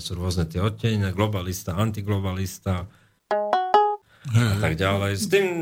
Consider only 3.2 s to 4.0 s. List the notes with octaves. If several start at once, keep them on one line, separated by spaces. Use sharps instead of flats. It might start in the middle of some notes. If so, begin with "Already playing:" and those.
G#3
F#4
G#4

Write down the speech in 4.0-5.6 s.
a tak ďalej. S tým